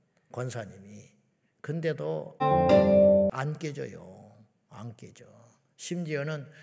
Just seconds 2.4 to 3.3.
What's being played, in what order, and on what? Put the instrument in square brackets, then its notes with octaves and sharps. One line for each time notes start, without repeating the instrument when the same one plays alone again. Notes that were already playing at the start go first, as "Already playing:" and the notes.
Already playing: [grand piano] D3 [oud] C4
[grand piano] F2 F3
[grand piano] G2 G3 [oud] D4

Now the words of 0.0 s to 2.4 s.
권사님이 근데도